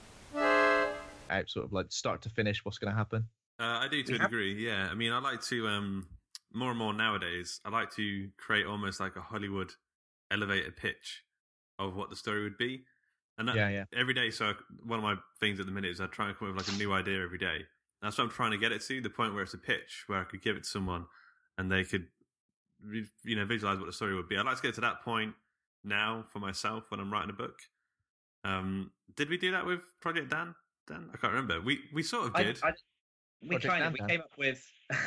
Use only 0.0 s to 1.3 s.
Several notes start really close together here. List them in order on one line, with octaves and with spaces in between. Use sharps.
D4 E5 G#4 C5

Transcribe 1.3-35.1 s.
out sort of like start to finish what's going to happen. Uh, I do to We a have- degree. Yeah. I mean, I like to um more and more nowadays. I like to create almost like a Hollywood elevator pitch of what the story would be. And that, Yeah, yeah. every day. So one of my things at the minute is I try and come up with like a new idea every day. That's what I'm trying to get it to the point where it's a pitch where I could give it to someone and they could, you know, visualize what the story would be. I'd like to get to that point now for myself when I'm writing a book. Um, did we do that with Project Dan? Dan, I can't remember. We we sort of did. I- we Project kind of we Dan Dan. came up with